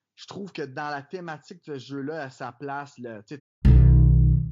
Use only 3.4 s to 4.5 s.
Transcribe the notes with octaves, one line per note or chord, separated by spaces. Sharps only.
B1 D#3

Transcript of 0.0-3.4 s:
je trouve que dans la thématique de ce jeu-là, à sa place, là, tu sais,